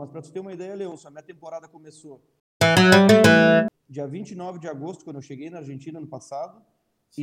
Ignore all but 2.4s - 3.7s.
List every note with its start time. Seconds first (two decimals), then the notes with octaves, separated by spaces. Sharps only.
2.61 E3
2.77 F#3
2.92 G3
3.09 A3
3.24 E3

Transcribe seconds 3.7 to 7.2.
dia 29 de agosto, quando eu cheguei na Argentina no passado, Sim.